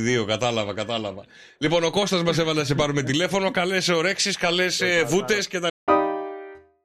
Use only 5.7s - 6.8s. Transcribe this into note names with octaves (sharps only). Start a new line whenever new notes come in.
D#4 G4 D5 F5 B5 D#6